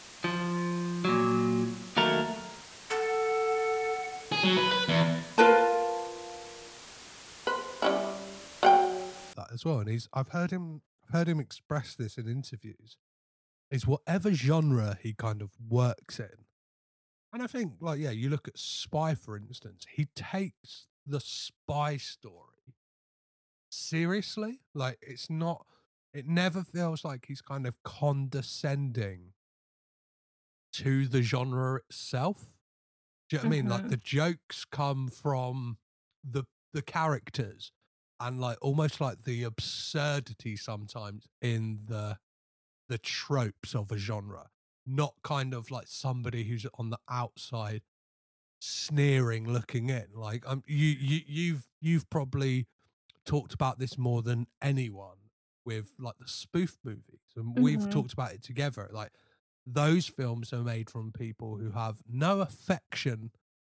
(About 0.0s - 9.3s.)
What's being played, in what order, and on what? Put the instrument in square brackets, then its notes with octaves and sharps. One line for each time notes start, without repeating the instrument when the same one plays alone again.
[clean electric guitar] F3
A#2 F#3
D#2 F#3 A3 A#4
[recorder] A4 [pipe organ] F#5
[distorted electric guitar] G#4
F#3
B4
B4
E2
[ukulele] F4 A#4 B4 A5
[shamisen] B4 C5
G3 C#4 E4
F#3 F#5 G5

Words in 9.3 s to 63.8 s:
that as well, and he's I've heard him I've heard him express this in interviews, is whatever genre he kind of works in. And I think like yeah, you look at Spy for instance, he takes the spy story seriously. Like it's not it never feels like he's kind of condescending to the genre itself. Do you know what I mean? Like Mhm. the jokes come from the the characters and like almost like the absurdity sometimes in the the tropes of a genre. Not kind of like somebody who's on the outside sneering looking in. Like um you you you've you've probably talked about this more than anyone with like the spoof movies. And we've Mhm. talked about it together. Like those films are made from people who have no affection